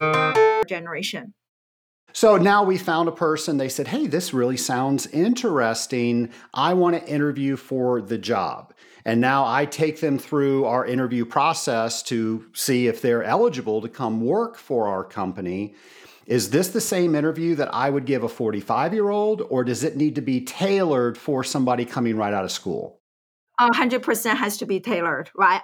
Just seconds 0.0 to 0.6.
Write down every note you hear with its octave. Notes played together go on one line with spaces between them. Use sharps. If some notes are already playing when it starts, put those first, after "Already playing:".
Already playing: D#3
C4
A3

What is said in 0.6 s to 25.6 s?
generation. So now we found a person, they said, Hey, this really sounds interesting. I want to interview for the job. And now I take them through our interview process to see if they're eligible to come work for our company. Is this the same interview that I would give a 45 year old, or does it need to be tailored for somebody coming right out of school? 100% has to be tailored, right?